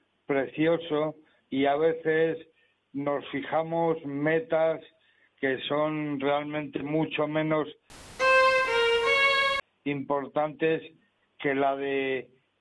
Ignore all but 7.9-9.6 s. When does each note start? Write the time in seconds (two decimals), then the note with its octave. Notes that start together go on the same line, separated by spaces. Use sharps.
8.19 C5
8.67 A#4
9.04 C#5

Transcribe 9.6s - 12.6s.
importantes que la de